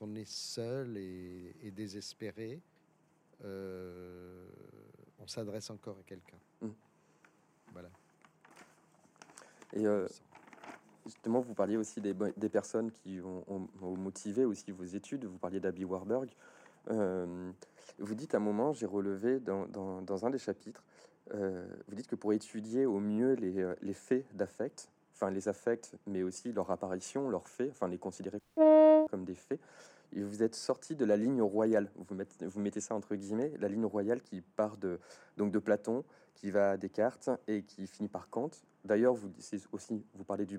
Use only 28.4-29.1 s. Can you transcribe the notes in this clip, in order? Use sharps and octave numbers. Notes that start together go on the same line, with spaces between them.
D#4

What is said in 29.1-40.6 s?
comme des faits, et vous êtes sorti de la ligne royale. Vous mettez, vous mettez ça entre guillemets, la ligne royale qui part de donc de Platon, qui va à Descartes et qui finit par Kant. D'ailleurs, vous aussi vous parlez du